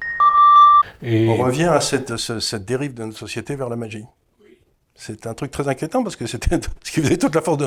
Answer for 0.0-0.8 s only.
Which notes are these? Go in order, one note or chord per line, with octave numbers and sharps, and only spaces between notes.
A#6
D6
D6
D6